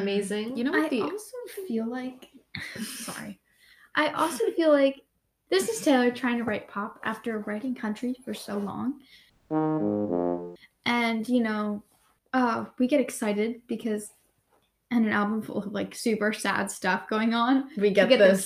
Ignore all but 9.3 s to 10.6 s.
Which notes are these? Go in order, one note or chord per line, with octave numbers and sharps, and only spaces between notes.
D#3
G#2
F2